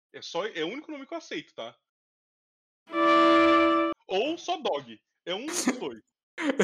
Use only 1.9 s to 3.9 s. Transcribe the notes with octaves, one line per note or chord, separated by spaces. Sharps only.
E4 D5